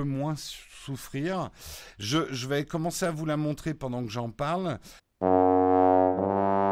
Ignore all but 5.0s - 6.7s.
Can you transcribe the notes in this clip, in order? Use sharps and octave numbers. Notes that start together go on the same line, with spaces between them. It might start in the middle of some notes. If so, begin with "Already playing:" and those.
F#2
G2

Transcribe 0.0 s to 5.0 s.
moins souffrir. Je, vais commencer à vous la montrer pendant que j'en parle.